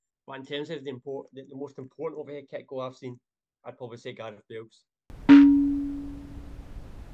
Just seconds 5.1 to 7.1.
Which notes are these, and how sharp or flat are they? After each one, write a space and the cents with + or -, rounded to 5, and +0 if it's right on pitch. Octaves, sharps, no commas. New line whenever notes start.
C#4 +35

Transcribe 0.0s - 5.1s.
But in terms of the important, the, the most important overhead kick goal I've seen, I'd probably say Gareth Bale's